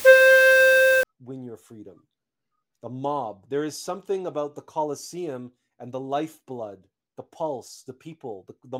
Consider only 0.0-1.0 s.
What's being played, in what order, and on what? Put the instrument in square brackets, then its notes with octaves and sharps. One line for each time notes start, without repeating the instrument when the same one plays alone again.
[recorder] C5